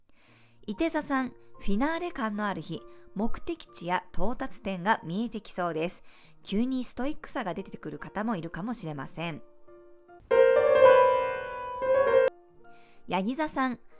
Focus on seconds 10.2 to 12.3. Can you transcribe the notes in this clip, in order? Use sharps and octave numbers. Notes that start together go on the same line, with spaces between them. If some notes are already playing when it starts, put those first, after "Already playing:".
A#4 C5
D5
C#5
C5
B4 C#5
C5
C#5
A#4 C5